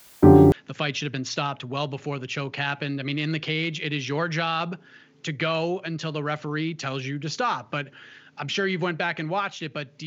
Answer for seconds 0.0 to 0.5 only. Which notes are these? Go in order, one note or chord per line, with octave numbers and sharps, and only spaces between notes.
F#2 D3 F3 G4